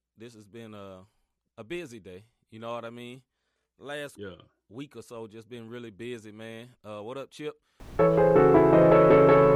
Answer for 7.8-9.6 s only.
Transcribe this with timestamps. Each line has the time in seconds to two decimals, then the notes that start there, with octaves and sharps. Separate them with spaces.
7.99 E3 A4 C#5
8.17 G#4 C5
8.36 C#3 F#4 A4
8.54 E4 G#4
8.73 E3 C5 D#5
8.91 A4 C#5
9.10 C#3 A4 C#5
9.29 A4 C#5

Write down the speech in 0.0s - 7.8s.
This has been a a busy day. You know what I mean? Last Yeah, week or so just been really busy, man. Uh what up, Chip?